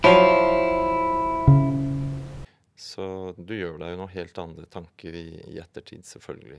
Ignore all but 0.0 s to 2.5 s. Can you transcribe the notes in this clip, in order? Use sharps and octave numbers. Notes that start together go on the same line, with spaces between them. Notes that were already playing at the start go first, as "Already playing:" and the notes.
F3 F#3 E4 F5
C#3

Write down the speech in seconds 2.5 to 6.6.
Så du gjør deg jo noen helt andre tanker i, i ettertid, selvfølgelig.